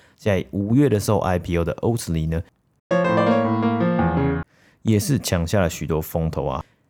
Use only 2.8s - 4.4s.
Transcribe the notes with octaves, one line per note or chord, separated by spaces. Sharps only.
F3 C#5
A2 C5
C5 D5
A#3 C#5
A2
A#3
F3
E2
C#3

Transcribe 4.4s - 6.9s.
也是抢下了许多风头啊。